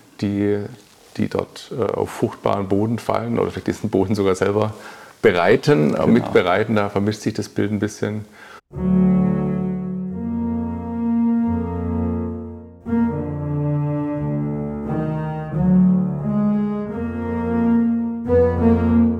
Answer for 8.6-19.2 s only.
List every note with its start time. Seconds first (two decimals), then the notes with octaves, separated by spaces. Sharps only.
8.76 D2 F#3
10.12 F2 A#3
11.47 F2
12.83 F2 A#3
13.17 D3
14.19 D2
14.87 D#3
15.55 D2 F#3
16.22 G#3
16.91 F2 A#3
18.26 F2 B3
18.61 A#3